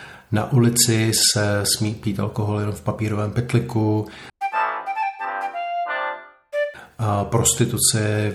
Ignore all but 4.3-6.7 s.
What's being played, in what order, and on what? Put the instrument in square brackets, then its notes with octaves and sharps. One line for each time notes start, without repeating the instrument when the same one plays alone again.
[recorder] G5
[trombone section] A1 A2 F3 A3 [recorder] A5
[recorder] G5
A5
G5
[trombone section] G2 F3 C4 G4 [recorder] A5
[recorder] G5
F5
[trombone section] C3 F3 D4
[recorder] D5